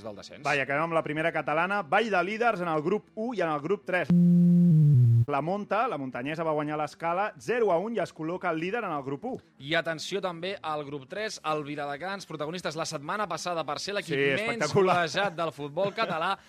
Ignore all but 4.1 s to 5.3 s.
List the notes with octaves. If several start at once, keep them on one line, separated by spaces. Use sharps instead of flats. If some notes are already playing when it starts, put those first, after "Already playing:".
Already playing: F3
D#3
D3
B2
A#2